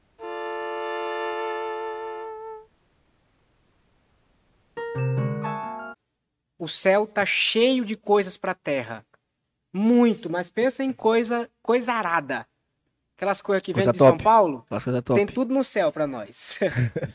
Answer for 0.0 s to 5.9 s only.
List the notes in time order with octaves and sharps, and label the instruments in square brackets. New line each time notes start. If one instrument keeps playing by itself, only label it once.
[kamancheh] F4 D5 [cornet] A4
[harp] A#4
C3 E7
D3 G#3 F#4
E5 G#5 A5 B5 C#6 D#6
A#3
F6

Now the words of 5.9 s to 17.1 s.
O céu tá cheio de coisas para a terra. Muito, mas pensa em coisa, coisa arada. Aquelas coisas que vêm Coisa de São. Paulo, As coisas top. tem tudo no céu pra nós.